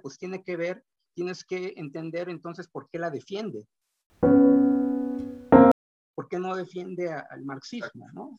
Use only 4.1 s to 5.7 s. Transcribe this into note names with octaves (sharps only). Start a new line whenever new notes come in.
B3 C#4
A#3 C4